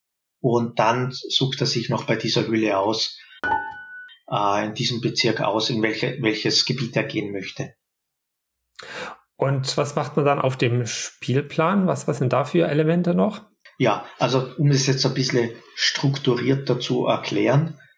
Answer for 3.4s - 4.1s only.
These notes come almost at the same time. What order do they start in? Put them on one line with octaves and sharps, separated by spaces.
F#6 G#5 A5